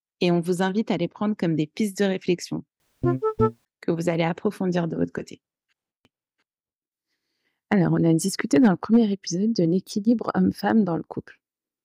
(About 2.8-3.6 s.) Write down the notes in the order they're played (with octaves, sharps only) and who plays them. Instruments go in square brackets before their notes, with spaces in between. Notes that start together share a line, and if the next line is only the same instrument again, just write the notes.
[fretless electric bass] C3 [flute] F4
[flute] A4
[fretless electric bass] A#2 [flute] A4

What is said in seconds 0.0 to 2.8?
et on vous invite à les prendre comme des pistes de réflexion